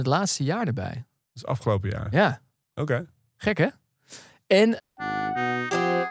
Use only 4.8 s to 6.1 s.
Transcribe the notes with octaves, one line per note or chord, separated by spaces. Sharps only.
G#1 D4 F#5
B2 D#4
F3 C4 D#4 G4 G#4 F#5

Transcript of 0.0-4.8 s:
het laatste jaar erbij. Dus afgelopen jaar. Ja, Oké. Gek hè? En